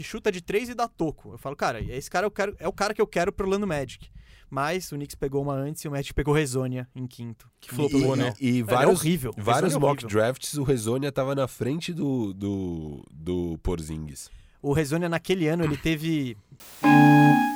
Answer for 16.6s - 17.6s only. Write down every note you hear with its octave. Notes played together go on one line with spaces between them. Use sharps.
D3 A#3 C4 D4 G5 G#5